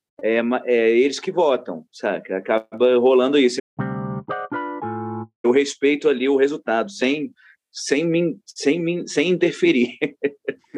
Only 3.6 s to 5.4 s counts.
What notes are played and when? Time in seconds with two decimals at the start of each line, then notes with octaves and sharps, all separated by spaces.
3.79 D2 C3 G3 C4
4.29 G#4 C5 D5 D#5 F#5
4.52 D4 F4 G#4 B4 D5 B5
4.82 A2 F4 A4 G#5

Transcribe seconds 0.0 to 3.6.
é, é eles que votam, sabe? Acaba rolando isso.